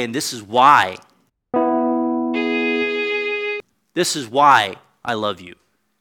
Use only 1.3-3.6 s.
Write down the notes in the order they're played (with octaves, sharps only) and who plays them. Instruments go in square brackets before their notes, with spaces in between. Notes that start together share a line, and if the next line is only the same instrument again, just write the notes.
[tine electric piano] B3 E4
[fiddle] G#4